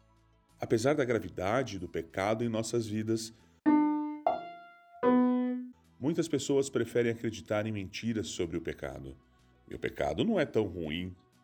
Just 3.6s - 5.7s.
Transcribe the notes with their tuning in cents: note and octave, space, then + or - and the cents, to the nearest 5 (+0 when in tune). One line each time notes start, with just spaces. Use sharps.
D4 +35
F5 -15
B3 +15